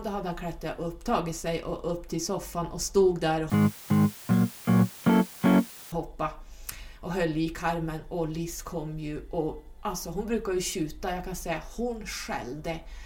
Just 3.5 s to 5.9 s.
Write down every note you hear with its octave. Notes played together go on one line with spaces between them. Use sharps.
G#2 D#3 G#3
G#2 D#3 G#3
A#2 F#3 A#3
A#2 F#3 A#3
F#3 A#3 C#4 E4 A4
F#3 A#3 C#4 E4 A4